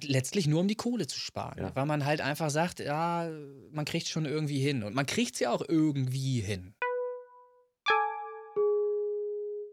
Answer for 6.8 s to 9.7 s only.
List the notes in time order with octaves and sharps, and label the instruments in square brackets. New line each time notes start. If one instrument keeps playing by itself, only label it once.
[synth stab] B4
A4 G#5 D6
[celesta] G#4